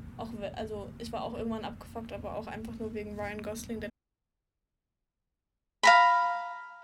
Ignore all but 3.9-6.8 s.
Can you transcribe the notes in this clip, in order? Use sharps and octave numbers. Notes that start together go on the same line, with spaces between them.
F5 A#5 B5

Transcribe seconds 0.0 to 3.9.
Auch, also ich war auch irgendwann abgefuckt, aber auch einfach nur wegen Ryan Gosling, der